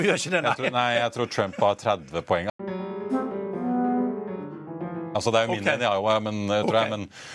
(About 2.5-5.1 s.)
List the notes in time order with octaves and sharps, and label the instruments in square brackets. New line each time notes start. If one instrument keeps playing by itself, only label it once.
[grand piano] G3
F#3
G3
G#3
G#3
[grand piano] A3 [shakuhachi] C4
[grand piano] G#3
G3
F#3
[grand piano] F3 [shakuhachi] B3
[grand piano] F#3
G3
G#3
G3
A3
G#3
F#3
D3
D#3
E3
F3
E3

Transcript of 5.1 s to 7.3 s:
Altså, Det er jo mindre okay. enn Iowa, men, okay. jeg, men,